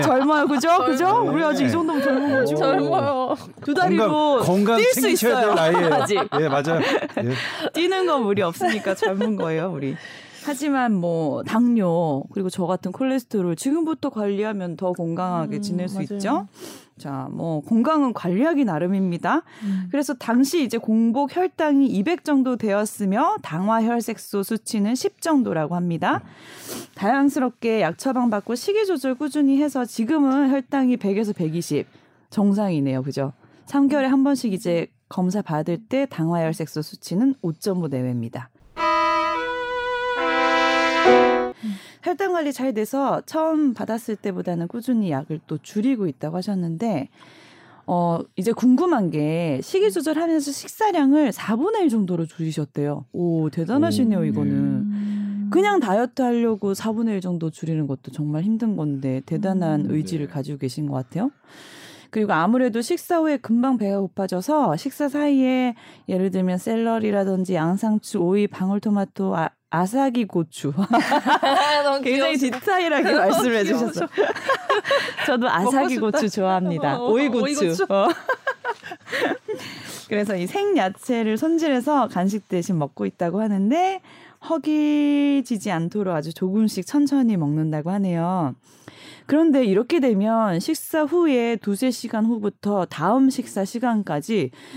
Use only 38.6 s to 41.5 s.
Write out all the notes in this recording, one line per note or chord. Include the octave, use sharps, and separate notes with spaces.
E4 D#5
B4
C4 E4
B3 F#4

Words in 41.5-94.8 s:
음. 혈당 관리 잘 돼서 처음 받았을 때보다는 꾸준히 약을 또 줄이고 있다고 하셨는데 어 이제 궁금한 게 식이 조절하면서 식사량을 4분의 1 정도로 줄이셨대요. 오 대단하시네요 이거는. 음. 그냥 다이어트 하려고 4분의 1 정도 줄이는 것도 정말 힘든 건데 대단한 음. 의지를 네. 가지고 계신 것 같아요. 그리고 아무래도 식사 후에 금방 배가 고파져서 식사 사이에 예를 들면 샐러리라든지 양상추, 오이, 방울토마토, 아, 아사기 고추. 굉장히 디테일하게 말씀해 주셨어요. 저도 아사기 고추 좋아합니다. 어, 오이 고추. 오이 고추. 어. 그래서 이 생야채를 손질해서 간식 대신 먹고 있다고 하는데 허기지지 않도록 아주 조금씩 천천히 먹는다고 하네요. 그런데 이렇게 되면 식사 후에 두세 시간 후부터 다음 식사 시간까지